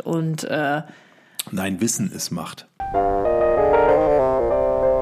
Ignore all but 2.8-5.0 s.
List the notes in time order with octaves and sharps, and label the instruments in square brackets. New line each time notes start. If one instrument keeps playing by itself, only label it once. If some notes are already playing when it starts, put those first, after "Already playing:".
Already playing: [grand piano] G5
[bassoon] G2 [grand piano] F5
[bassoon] A#2 [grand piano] D#5
[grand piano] D#5
[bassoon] D3 [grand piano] G#4
[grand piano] A#4
[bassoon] D3 [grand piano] C5
[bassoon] D#3
D3
C3
A#2
[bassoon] C3 [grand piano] D5
[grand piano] C5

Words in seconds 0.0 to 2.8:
und äh, Nein, Wissen ist Macht.